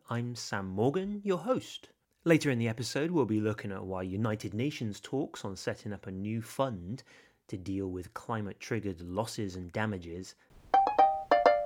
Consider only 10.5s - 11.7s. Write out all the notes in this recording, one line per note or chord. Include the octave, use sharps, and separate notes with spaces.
G5
G#5
D#5 G5
D5 F5
D5 F5